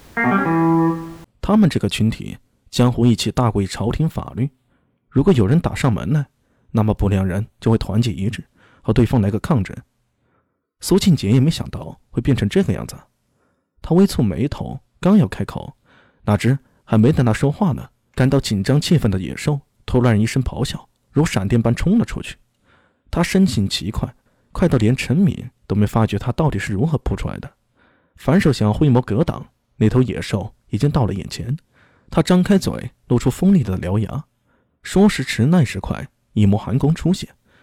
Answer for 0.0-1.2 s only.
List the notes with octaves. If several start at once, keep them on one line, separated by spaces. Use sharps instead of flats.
A#3
B2
G3
C#4
E3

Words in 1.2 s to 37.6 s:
他们这个群体江湖义气大过于朝廷法律。如果有人打上门来，那么不良人就会团结一致，和对方来个抗争。苏庆杰也没想到会变成这个样子，他微蹙眉头，刚要开口，哪知还没等他说话呢，感到紧张气氛的野兽突然一声咆哮，如闪电般冲了出去。他身形极快，快到连陈敏都没发觉他到底是如何扑出来的，反手想要挥魔格挡。那头野兽已经到了眼前，他张开嘴，露出锋利的獠牙。说时迟，那时快，一抹寒光出现，